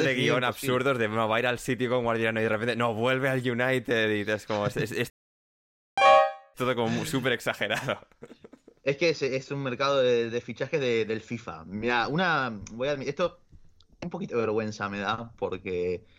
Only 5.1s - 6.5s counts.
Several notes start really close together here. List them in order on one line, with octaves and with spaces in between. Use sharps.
G5 C#5 D#5